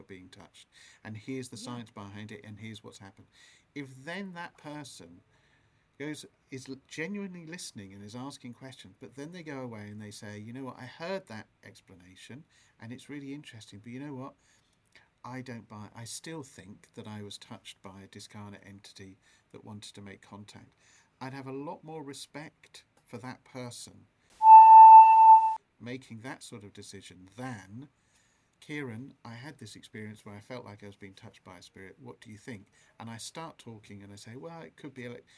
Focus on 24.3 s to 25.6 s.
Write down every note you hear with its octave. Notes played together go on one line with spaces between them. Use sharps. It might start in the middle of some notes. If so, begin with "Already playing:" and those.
A5